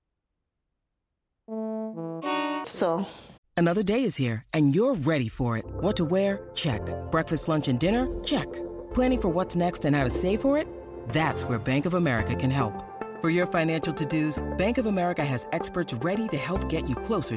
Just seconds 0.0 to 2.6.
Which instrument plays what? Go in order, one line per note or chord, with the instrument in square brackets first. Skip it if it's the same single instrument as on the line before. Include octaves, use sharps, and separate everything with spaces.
[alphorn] A3
E3
[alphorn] D4 [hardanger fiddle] D#4 F#4